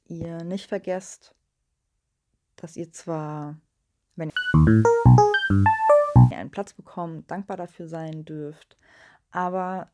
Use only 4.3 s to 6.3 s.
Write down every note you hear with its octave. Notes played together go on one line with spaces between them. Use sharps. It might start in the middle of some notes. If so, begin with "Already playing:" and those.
F#6
D#2
A2
A#4
B1
G#4
G6
G2
A5
D5
B1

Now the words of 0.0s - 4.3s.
ihr nicht vergesst, dass ihr zwar, wenn